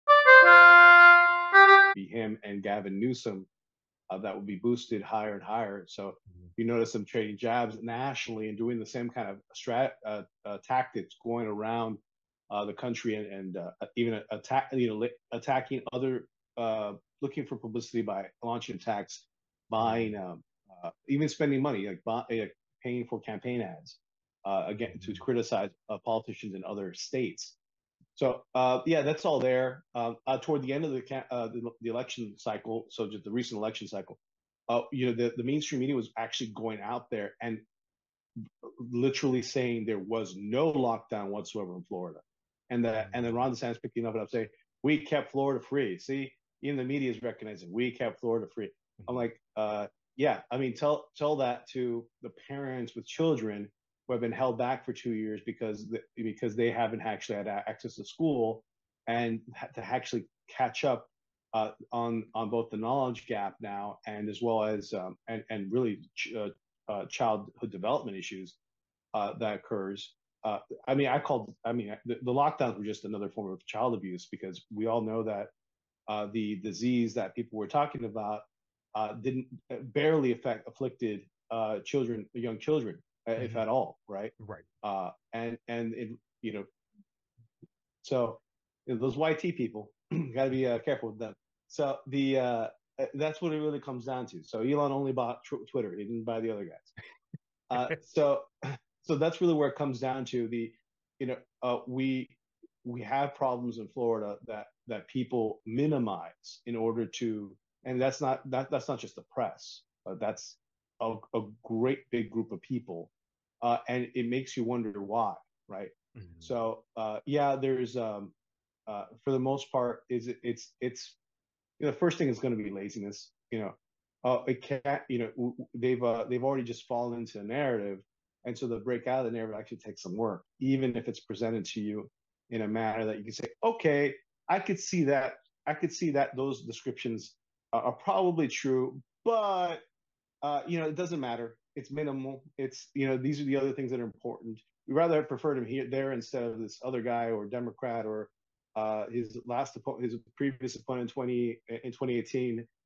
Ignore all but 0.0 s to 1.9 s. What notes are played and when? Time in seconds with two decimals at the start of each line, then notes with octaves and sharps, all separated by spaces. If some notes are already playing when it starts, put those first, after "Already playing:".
0.09 D5
0.27 C5
0.45 F4
1.54 G4
1.66 G4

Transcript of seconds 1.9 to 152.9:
be him and Gavin Newsom uh, that would be boosted higher and higher. So mm-hmm. you notice them trading jabs nationally and doing the same kind of strat uh, uh, tactics going around uh, the country and, and uh, even attack you know attacking other uh, looking for publicity by launching attacks, buying mm-hmm. um, even spending money like buy, paying for campaign ads again to mm-hmm. criticize politicians in other states. So uh, yeah, that's all there. Uh, uh, toward the end of the, uh, the, the election cycle, so just the recent election cycle, uh, you know, the, the mainstream media was actually going out there and literally saying there was no lockdown whatsoever in Florida, and that and then Ron DeSantis picking up and up saying we kept Florida free. See, even the media is recognizing we kept Florida free. I'm like, uh, yeah, I mean, tell tell that to the parents with children who have been held back for two years because the, because they haven't actually had access to school and to actually catch up uh, on on both the knowledge gap now and as well as um, and and really ch- uh, uh, childhood development issues uh, that occurs. Uh, I mean, I called. I mean, the, the, lockdowns were just another form of child abuse because we all know that uh, the disease that people were talking about didn't barely affect afflicted children, young children mm-hmm. if at all, right? Right. Uh, and and it, you know, so you know, those YT people got to be uh, careful with them. So the uh, that's what it really comes down to. So Elon only bought tr- Twitter; he didn't buy the other guys. Uh, so so that's really where it comes down to. The you know uh, we we have problems in Florida that that people minimize in order to, and that's not that that's not just the press. Uh, that's a, a, great big group of people uh, and it makes you wonder why, right? Mm-hmm. So uh, yeah, there's um, uh, for the most part, is it, it's it's you know the first thing is going to be laziness. You know, uh, it can't. You know, they've uh, they've already just fallen into a narrative, and so the break out of the narrative actually takes some work, even if it's presented to you in a manner that you can say, okay, I could see that. I could see that those descriptions are probably true, but uh, you know, it doesn't matter it's minimal. It's you know these are the other things that are important. We rather have preferred him here there instead of this other guy or Democrat or uh, his last his previous opponent in twenty in 2018